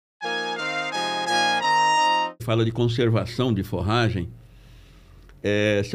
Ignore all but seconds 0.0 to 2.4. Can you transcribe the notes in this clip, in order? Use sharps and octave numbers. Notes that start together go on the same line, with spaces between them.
F3 A#3 D#4 G#5
D#3 C4 D#4 F5
C3 F3 G#3 D#4 G#5
A#2 F3 A#3 D#4 G#5
D#3 C4 D#4 A#5
F3 C4 D#4